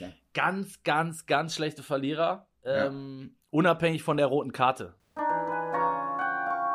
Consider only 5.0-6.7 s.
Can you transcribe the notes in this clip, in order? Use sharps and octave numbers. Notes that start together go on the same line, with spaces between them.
D4 D#4
E3
B4 G#5
C#3 F4 C#5 A#5
F#5 G5
F5 C#6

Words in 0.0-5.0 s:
ganz, ganz, ganz schlechte Verlierer. Ähm, unabhängig von der roten Karte.